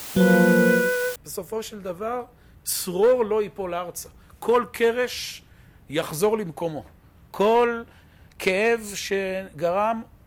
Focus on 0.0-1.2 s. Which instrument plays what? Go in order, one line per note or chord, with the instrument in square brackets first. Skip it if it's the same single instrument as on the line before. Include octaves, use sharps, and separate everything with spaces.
[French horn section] F3 A#3 [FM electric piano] F#3 [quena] B4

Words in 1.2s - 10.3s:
בסופו של דבר צרור לא ייפול ארצה. כל קרש יחזור למקומו. כל כאב שגרם,